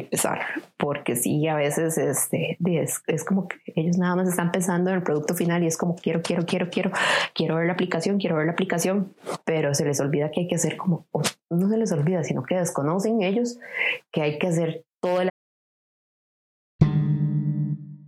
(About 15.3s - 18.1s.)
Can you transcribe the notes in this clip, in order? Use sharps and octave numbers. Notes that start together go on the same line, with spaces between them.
D3 D#3 G3 G#3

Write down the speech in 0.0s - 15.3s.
empezar, porque sí, a veces este, es, es, como que ellos nada más están pensando en el producto final y es como quiero, quiero, quiero, quiero, quiero ver la aplicación, quiero ver la aplicación, pero se les olvida que hay que hacer como, no se les olvida, sino que desconocen ellos que hay que hacer todo el